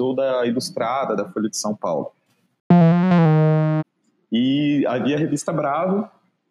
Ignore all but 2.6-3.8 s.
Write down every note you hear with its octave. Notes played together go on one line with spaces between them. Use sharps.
F3
E3
F3
F#3
F3
E3
D#3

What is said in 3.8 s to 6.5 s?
E havia a revista Bravo,